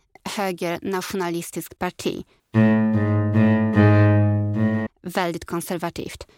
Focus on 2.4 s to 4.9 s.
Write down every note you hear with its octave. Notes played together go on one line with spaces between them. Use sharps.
A2
G#2
A2
G#2
A2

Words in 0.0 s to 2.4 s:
högernationalistiskt parti,